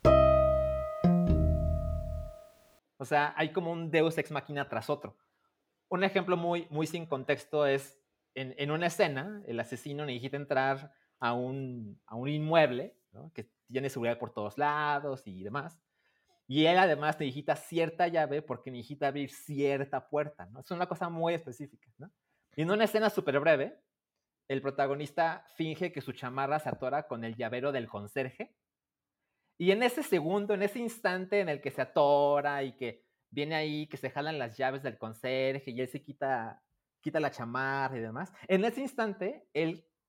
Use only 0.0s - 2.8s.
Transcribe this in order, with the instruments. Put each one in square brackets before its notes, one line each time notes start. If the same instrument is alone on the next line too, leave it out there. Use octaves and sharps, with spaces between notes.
[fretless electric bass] C2 [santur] D#5 E5
[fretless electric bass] F3
E1 D#2